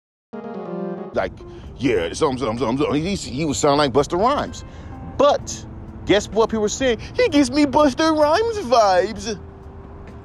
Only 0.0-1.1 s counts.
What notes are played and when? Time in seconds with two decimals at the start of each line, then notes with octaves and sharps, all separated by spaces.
0.33 G#3 A#3
0.44 G#3 A#3
0.54 F#3 G#3
0.65 F3 G3
0.97 F#3 G#3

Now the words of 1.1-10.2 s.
like, yeah, some, some, some, some. He, he was sounding like Busta Rhymes. But guess what people were saying? He gives me Busta Rhymes vibes.